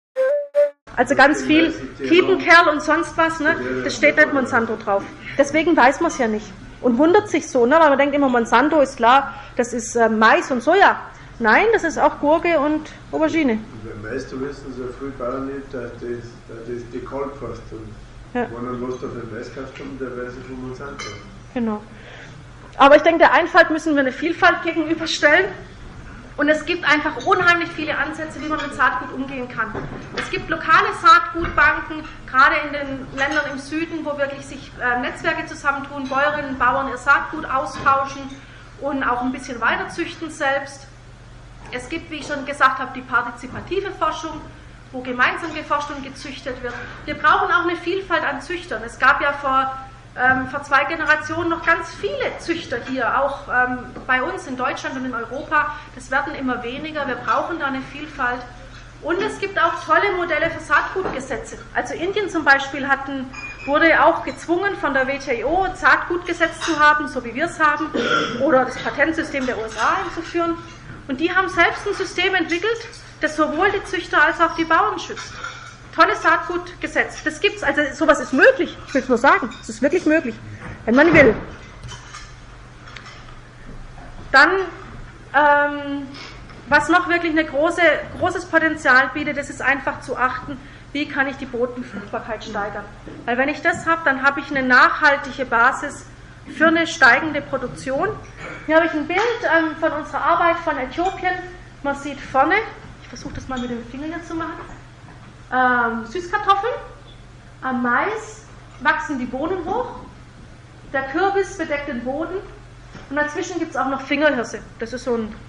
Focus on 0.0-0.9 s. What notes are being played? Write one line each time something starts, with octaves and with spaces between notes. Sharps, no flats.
C5
D5
D5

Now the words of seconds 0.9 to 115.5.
Also ganz viel Kiepenkerl und sonst was, ne, das steht nicht Monsanto drauf. Deswegen weiß man es ja nicht. Und wundert sich so, ne, weil man denkt immer, Monsanto ist klar, das ist äh, Mais und Soja. Nein, das ist auch Gurke und Aubergine. Und beim meisten wissen so viele Bauern nicht, dass das, dass das die Kalkfast und ja. wenn was da für den Mais haben, der weiß ich von Monsanto. Genau. Aber ich denke, der Einfalt müssen wir eine Vielfalt gegenüberstellen. Und es gibt einfach unheimlich viele Ansätze, wie man mit Saatgut umgehen kann. Es gibt lokale Saatgutbanken, gerade in den Ländern im Süden, wo wirklich sich äh, Netzwerke zusammentun, Bäuerinnen und Bauern ihr Saatgut austauschen und auch ein bisschen weiterzüchten selbst. Es gibt, wie ich schon gesagt habe, die partizipative Forschung, wo gemeinsam geforscht und gezüchtet wird. Wir brauchen auch eine Vielfalt an Züchtern. Es gab ja vor, ähm, vor zwei Generationen noch ganz viele Züchter hier, auch ähm, bei uns in Deutschland und in Europa. Das werden immer weniger. Wir brauchen da eine Vielfalt. Und es gibt auch tolle Modelle für Saatgutgesetze. Also Indien zum Beispiel hatten, wurde auch gezwungen von der WTO ein Saatgutgesetz zu haben, so wie wir es haben, oder das Patentsystem der USA einzuführen. Und die haben selbst ein System entwickelt, das sowohl die Züchter als auch die Bauern schützt. Tolles Saatgutgesetz. Das gibt's. Also sowas ist möglich. Ich will es nur sagen. Es ist wirklich möglich, wenn man will. Dann, ähm, was noch wirklich ein große, großes Potenzial bietet, das ist einfach zu achten, wie kann ich die Bodenfruchtbarkeit steigern. Weil wenn ich das habe, dann habe ich eine nachhaltige Basis für eine steigende Produktion. Hier habe ich ein Bild ähm, von unserer Arbeit von Äthiopien. Man sieht vorne, ich versuche das mal mit dem Finger hier zu machen, ähm, Süßkartoffeln. Am Mais wachsen die Bohnen hoch. Der Kürbis bedeckt den Boden. Und dazwischen gibt es auch noch Fingerhirse. Das ist so ein